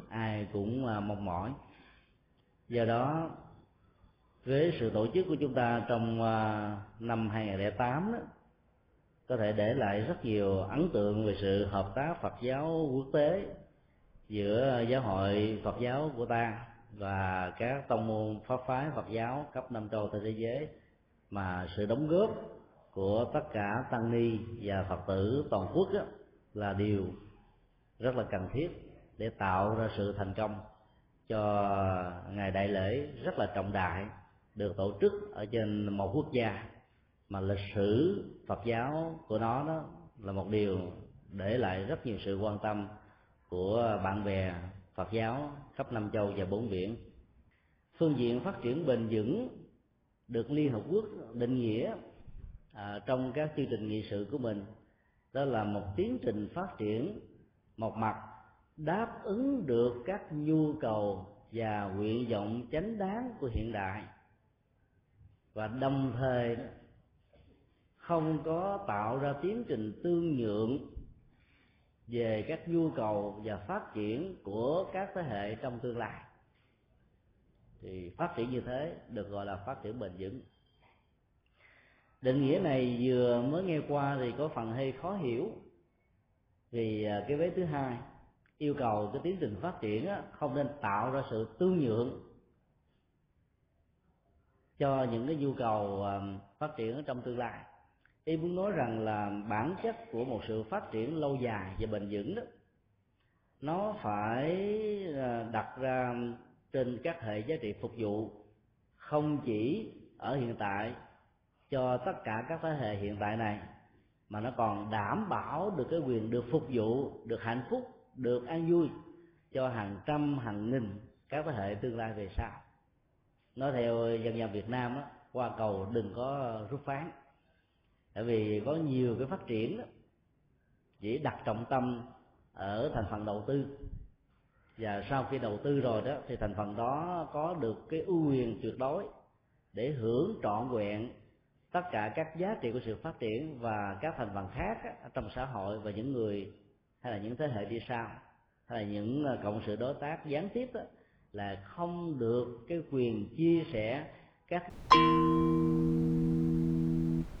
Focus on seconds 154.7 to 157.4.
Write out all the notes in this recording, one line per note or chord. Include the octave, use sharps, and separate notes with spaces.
E2 E4 A#4 C6